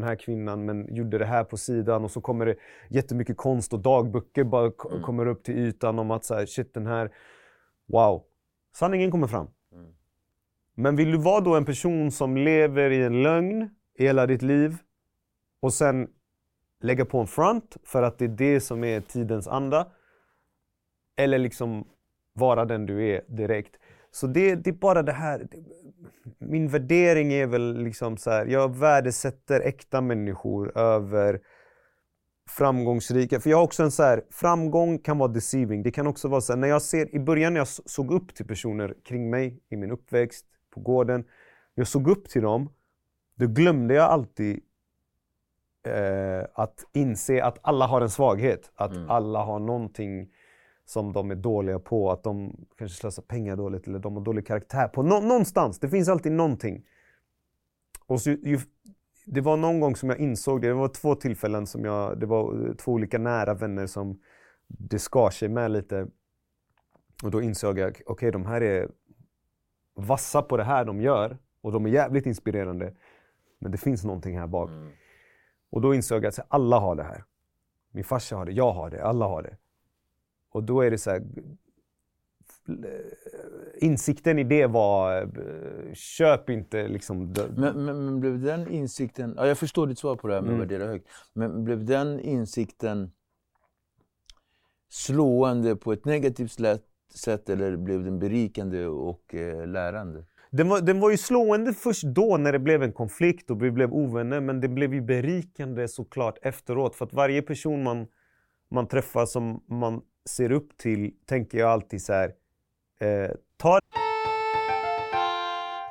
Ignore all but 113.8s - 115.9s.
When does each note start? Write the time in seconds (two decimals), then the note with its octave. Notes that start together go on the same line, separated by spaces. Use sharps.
113.95 A4 A#5
114.25 A5
114.54 A5
114.69 G5
114.83 F5
114.98 A5
115.12 F4 G5